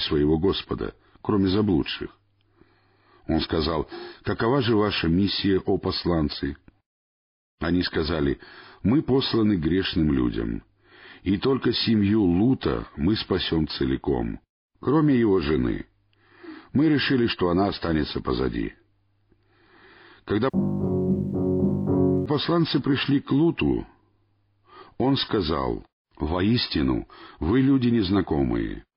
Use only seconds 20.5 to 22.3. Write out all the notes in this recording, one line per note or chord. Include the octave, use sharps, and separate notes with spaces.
G1
F#2 C#3
G1
F#2 C#3
G1
F#2 C#3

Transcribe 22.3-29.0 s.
посланцы пришли к Луту, он сказал, «Воистину, вы люди незнакомые».